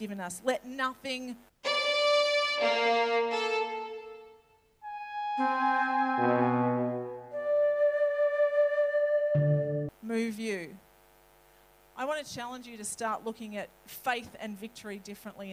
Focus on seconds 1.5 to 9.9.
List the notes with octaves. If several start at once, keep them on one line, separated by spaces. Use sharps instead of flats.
D5
A#3
A4
G#5
C4
B2
D5
D3